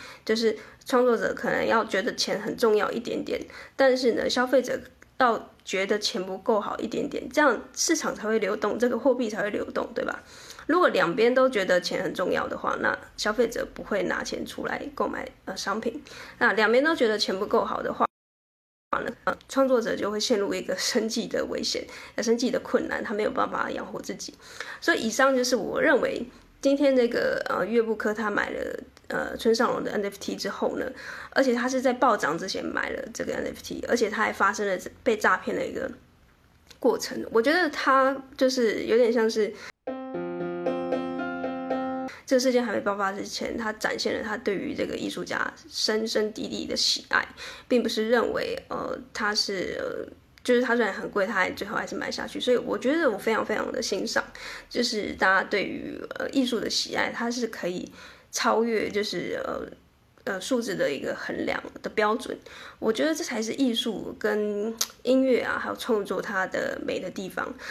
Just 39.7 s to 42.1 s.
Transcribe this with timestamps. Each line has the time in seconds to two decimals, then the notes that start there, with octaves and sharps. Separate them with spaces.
39.87 C4
40.14 F3
40.40 F3
40.66 C4
40.92 C4
41.18 F4
41.44 C4
41.70 C4